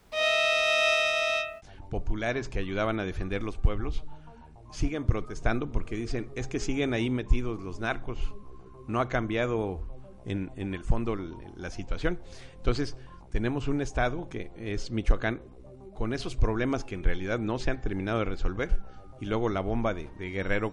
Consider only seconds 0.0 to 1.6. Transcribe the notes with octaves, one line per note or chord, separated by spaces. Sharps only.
D#5 E5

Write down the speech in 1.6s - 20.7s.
populares que ayudaban a defender los pueblos siguen protestando porque dicen, es que siguen ahí metidos los narcos, no ha cambiado en, el fondo la situación. Entonces, tenemos un estado que es Michoacán con esos problemas que en realidad no se han terminado de resolver y luego la bomba de, Guerrero